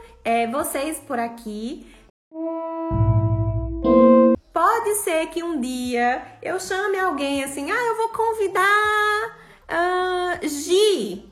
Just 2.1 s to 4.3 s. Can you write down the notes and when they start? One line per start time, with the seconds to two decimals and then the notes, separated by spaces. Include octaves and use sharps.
2.34 E4
2.91 A#1 G#2
3.84 A#3 B3 E4 C5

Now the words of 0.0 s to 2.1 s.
é, vocês por aqui.